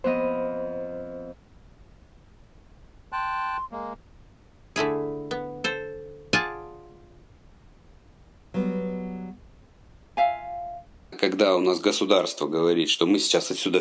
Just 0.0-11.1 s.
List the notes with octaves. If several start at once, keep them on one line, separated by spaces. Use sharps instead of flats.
F2 B3 C5 D#5
G5 A5 C6 F#6
G#3 A#3
D3 A3 E4 G#4
B3
A4 C5
F4 G#4 D5 F#5 G#5 A5
F#3 G3 B3
F4 E5 F5 G#5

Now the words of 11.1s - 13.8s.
когда у нас государство говорит, что мы сейчас отсюда